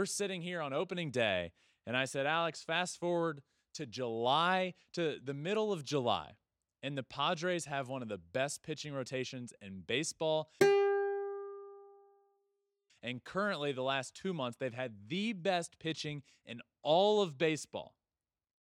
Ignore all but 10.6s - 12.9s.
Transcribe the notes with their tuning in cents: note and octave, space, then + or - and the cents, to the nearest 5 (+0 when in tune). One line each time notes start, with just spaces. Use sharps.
G4 +35